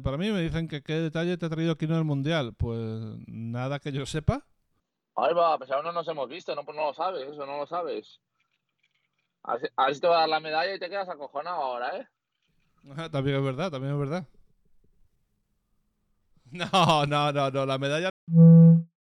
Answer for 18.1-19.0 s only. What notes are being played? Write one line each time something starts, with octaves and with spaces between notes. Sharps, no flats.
E3